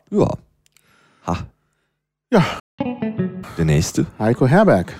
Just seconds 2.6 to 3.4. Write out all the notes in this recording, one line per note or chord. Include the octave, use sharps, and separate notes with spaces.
C#4
B3
A3
F#3